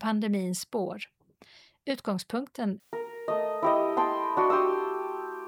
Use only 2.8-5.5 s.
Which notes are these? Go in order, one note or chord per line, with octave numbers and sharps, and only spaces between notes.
A#4
A3 D#5
E4 G4 D#5
G5 A5 C6
D4 F#4
G4 C6 D#6 E6